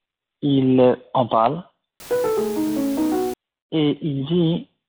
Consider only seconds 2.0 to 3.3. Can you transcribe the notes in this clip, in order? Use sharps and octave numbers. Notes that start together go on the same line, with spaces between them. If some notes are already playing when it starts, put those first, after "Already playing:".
B4
A4
A3 G#4
D#4
A3
C#4
B3 D#4
F#4